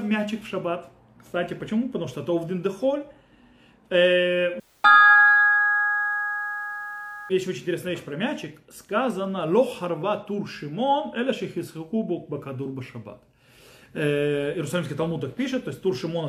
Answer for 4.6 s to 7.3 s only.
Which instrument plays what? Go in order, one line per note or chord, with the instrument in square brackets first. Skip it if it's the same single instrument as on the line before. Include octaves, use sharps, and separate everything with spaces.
[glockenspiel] G#5 D#6 F6 G#6